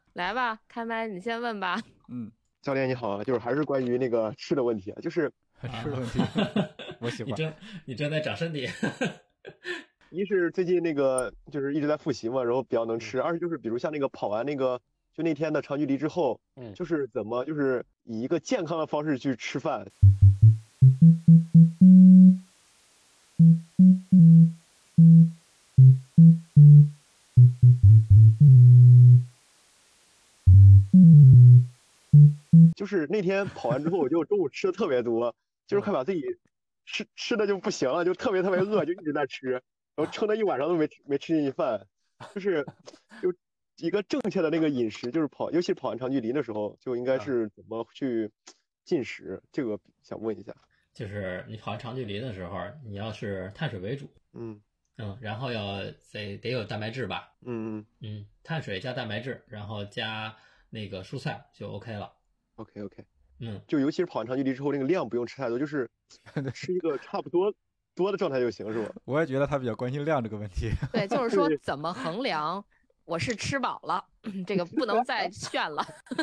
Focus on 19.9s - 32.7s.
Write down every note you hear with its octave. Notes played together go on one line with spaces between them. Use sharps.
G2
G2
A2
C3
E3
E3
E3
F#3
E3
F#3
F#3
E3
E3
C3
E3
D3
B2
B2
G2
A2
G2
A2
D3
C3
B2
F#2
G2
F#3
E3
D3
C3
B2
D3
E3